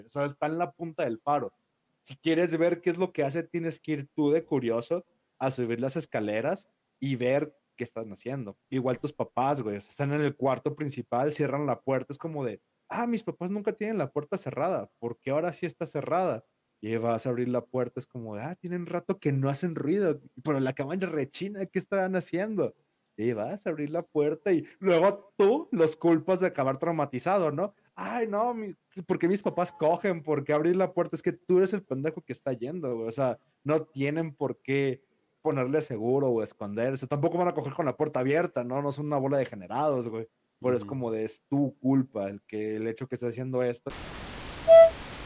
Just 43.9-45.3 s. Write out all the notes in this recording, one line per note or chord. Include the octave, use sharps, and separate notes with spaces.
E5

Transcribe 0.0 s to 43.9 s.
O sea, está en la punta del faro. Si quieres ver qué es lo que hace, tienes que ir tú de curioso a subir las escaleras y ver qué están haciendo. Igual tus papás, güey, están en el cuarto principal, cierran la puerta, es como de, ah, mis papás nunca tienen la puerta cerrada, porque ahora sí está cerrada. Y vas a abrir la puerta, es como, ah, tienen rato que no hacen ruido, pero la cabaña rechina, ¿qué estarán haciendo? Y vas a abrir la puerta y luego tú los culpas de acabar traumatizado, ¿no? Ay, no, porque mis papás cogen, porque abrir la puerta es que tú eres el pendejo que está yendo, o sea, no tienen por qué ponerle seguro o esconderse, tampoco van a coger con la puerta abierta, ¿no? No son una bola de generados, güey. Pero es como de es tu culpa el que el hecho que esté haciendo esto